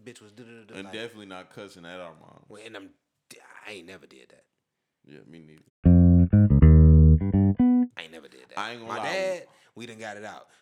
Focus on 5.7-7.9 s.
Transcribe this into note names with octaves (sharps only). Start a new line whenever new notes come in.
F2
G#2
C#2
D#2
G2
G2
B3